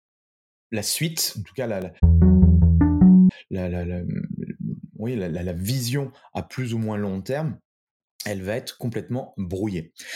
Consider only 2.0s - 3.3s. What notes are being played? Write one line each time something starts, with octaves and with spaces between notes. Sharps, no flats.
E2
F#3
E2
E2
D4
F#3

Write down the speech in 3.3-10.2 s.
la, la, la vision à plus ou moins long terme, elle va être complètement brouillée.